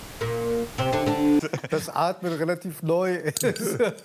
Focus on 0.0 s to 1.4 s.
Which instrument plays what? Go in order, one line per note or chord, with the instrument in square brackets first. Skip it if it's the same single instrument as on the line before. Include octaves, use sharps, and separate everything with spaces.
[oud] A#2 A#3
C3 C4
D3 D4
D3 D4